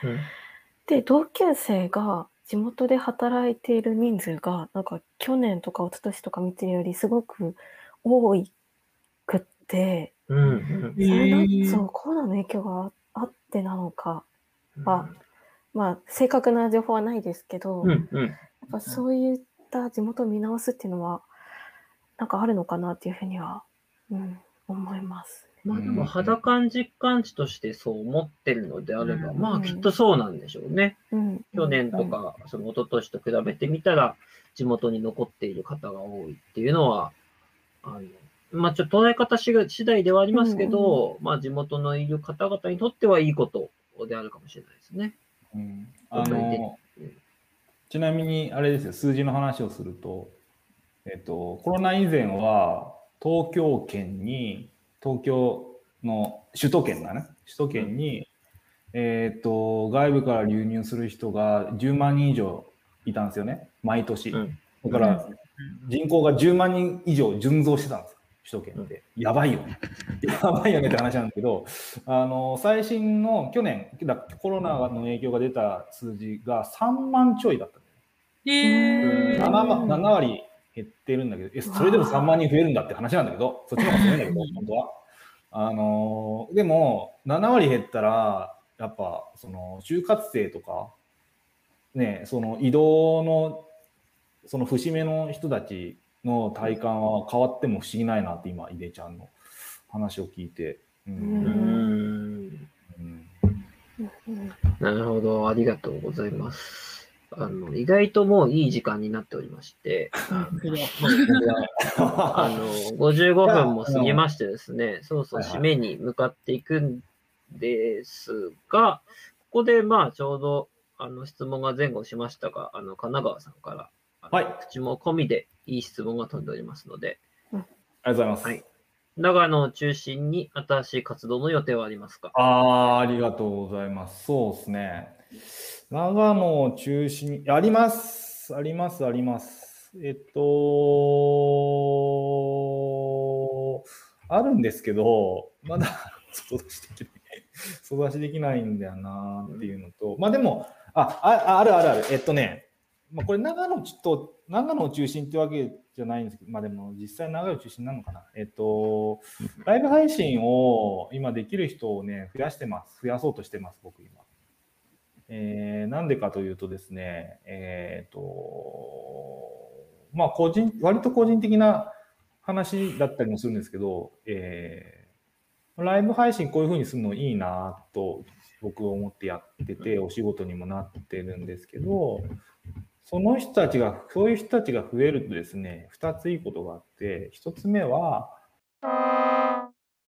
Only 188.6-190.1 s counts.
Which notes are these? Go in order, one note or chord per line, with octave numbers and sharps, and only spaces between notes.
B3 C4 D#5